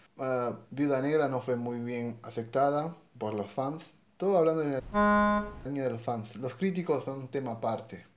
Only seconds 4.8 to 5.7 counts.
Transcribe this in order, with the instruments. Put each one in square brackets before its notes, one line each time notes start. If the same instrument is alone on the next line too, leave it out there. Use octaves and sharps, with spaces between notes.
[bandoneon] G#3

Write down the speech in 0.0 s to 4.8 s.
Uh, Viuda Negra no fue muy bien aceptada por los fans todo hablando en la